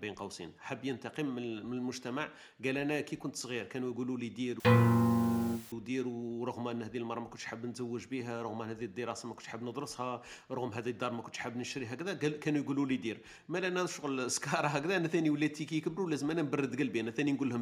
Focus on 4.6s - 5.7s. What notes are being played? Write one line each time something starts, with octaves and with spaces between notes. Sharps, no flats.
F#2 A#2 B4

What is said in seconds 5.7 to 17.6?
ودير ورغم أن هذه المرأة ما كنتش حاب نتزوج بها رغم أن هذه الدراسة ما كنتش حاب ندرسها رغم هذه الدار ما كنتش حاب نشريها هكذا كانوا يقولوا لي دير. ما أنا شغل سكارة هكذا أنا ثاني وليت كي يكبروا لازم أنا نبرد قلبي أنا ثاني نقول لهم